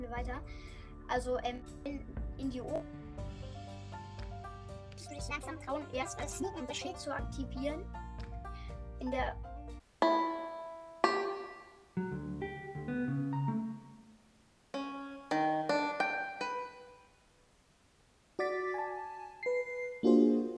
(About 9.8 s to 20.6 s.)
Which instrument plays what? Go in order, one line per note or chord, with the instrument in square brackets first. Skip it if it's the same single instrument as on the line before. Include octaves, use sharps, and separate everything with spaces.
[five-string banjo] E4
G4
[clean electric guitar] F#3
D2
G4
D2
B3
C#3
A#5
A3
[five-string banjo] C#4
D#3
D4
G5
B4
[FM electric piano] F#4 D5 D6 A6 B6
G#5 A5
B4 C7
A#3 D4 F4 F#4 G#4 C5